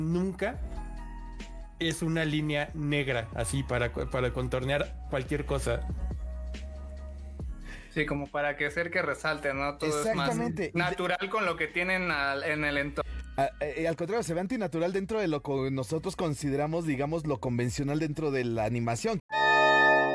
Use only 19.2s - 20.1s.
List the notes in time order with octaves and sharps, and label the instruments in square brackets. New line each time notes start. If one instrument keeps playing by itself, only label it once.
[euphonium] C#2 [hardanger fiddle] D#5 [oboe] A5